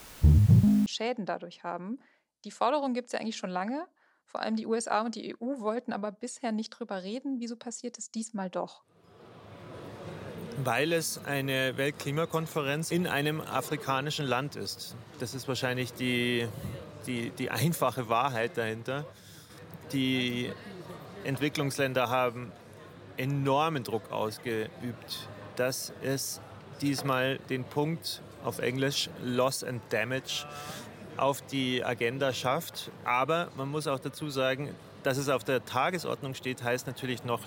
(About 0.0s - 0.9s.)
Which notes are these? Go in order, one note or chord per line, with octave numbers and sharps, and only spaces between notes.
D#2 D3 D#3 A3
G#2
G#2 B2 D#3 F#3
G#3 C4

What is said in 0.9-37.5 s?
Schäden dadurch haben. Die Forderung gibt es ja eigentlich schon lange. Vor allem die USA und die EU wollten aber bisher nicht drüber reden. Wieso passiert es diesmal doch? Weil es eine Weltklimakonferenz in einem afrikanischen Land ist. Das ist wahrscheinlich die, die, die einfache Wahrheit dahinter. Die Entwicklungsländer haben enormen Druck ausgeübt, dass es diesmal den Punkt auf Englisch Loss and Damage auf die Agenda schafft. Aber man muss auch dazu sagen, dass es auf der Tagesordnung steht, heißt natürlich noch